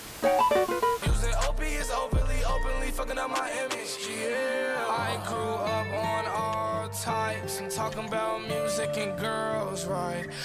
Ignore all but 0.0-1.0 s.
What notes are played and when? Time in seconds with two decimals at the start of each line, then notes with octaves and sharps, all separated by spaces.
0.22 D#4 C#5 F#5 G5
0.39 A5 B5
0.51 F#4 D5
0.68 F4 B4
0.82 A#4 B5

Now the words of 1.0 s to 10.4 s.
Using opiates openly, openly fucking up my image. Yeah, I grew up on all types and talking about music and girls, right?